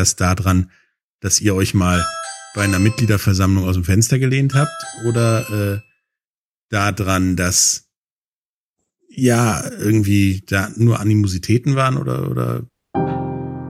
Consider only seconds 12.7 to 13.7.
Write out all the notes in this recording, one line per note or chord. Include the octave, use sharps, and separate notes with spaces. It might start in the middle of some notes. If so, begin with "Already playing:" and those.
F2 C3 D#3 G3 G5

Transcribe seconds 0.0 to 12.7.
das daran, dass ihr euch mal bei einer Mitgliederversammlung aus dem Fenster gelehnt habt oder äh, daran, dass ja irgendwie da nur Animositäten waren oder oder